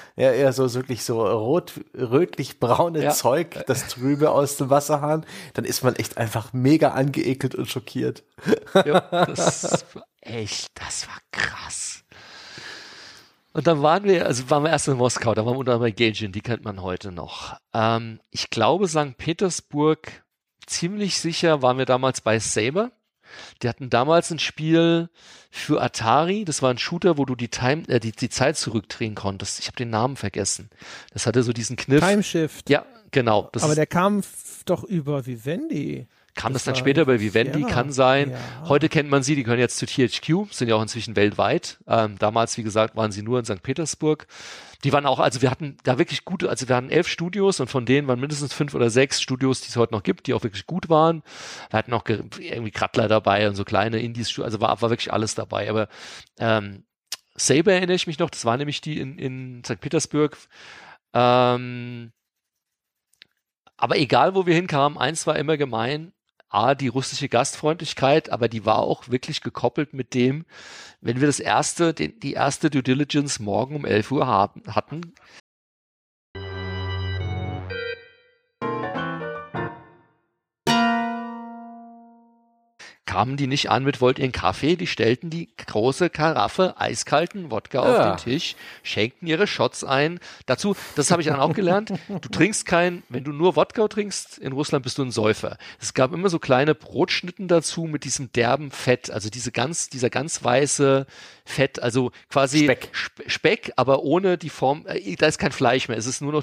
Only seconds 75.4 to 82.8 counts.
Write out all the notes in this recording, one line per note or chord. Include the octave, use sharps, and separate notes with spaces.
F#2 G4 B5
A2 C#3 F#5
A#4 B4 G6
B2 D3 A3 E4 A#4 C6
C#5 F#5 A6
E3 C4 C#6 F#6 G7
A#4 D5 F#6
D6
F1 A2 D#3 F4 A#5 A6
A#3 B4 A#5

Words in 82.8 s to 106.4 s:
kamen die nicht an mit wollt ihr einen Kaffee, die stellten die große Karaffe eiskalten Wodka ja. auf den Tisch, schenkten ihre Shots ein. Dazu, das habe ich dann auch gelernt, du trinkst kein, wenn du nur Wodka trinkst, in Russland bist du ein Säufer. Es gab immer so kleine Brotschnitten dazu mit diesem derben Fett, also diese ganz, dieser ganz weiße Fett, also quasi Speck, Speck aber ohne die Form, äh, da ist kein Fleisch mehr, es ist nur noch